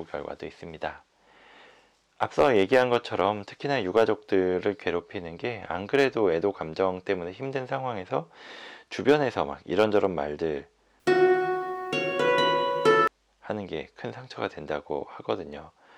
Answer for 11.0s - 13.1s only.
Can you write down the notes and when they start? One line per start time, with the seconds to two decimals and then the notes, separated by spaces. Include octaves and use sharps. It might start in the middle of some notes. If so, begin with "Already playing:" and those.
11.07 F#4
11.93 C#5
12.19 B4
12.38 B5
12.85 A4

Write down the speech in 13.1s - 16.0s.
하는 게큰 상처가 된다고 하거든요.